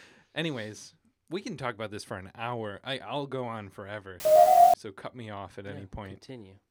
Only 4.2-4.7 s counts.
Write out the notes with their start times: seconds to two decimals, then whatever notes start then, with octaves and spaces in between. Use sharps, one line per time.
4.25 D#5
4.36 F5
4.46 F#5
4.57 F5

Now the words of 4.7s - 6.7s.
So cut me off at any point. Continue.